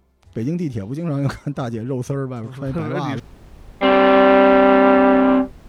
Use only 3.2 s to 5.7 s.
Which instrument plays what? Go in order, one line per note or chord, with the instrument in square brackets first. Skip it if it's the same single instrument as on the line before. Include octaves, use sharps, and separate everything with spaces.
[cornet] G3 [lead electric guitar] C4 D4